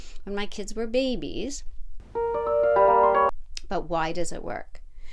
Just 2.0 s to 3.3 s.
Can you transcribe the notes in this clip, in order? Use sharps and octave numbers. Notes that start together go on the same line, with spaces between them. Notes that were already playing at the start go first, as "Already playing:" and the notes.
A#4
D5
E6
F5
G3
A#3
C6
C#5